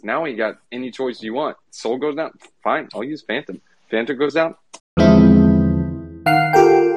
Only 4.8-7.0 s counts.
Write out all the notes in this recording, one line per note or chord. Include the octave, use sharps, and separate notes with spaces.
E2 D3 F3 G#3 C4 E4
D#3 F5 F#5 F6 C7
F4 G4 A4 A#4 G5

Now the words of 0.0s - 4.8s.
Now we got any choice you want. Soul goes down. Fine, I'll use Fantom. Fantom goes down.